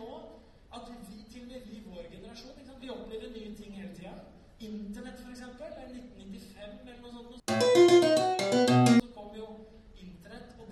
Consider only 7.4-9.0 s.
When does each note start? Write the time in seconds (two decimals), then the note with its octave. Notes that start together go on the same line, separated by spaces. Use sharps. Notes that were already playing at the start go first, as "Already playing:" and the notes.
7.48 A2
7.60 B4
7.75 F4
7.88 F4
8.02 D#4
8.17 F#4
8.39 G3
8.52 B3
8.68 B2
8.86 A#3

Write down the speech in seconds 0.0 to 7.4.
nå at vi, til og med vi vår generasjon vi opplever nye ting hele tida. Internett, f.eks. I 1995 eller noe sånt,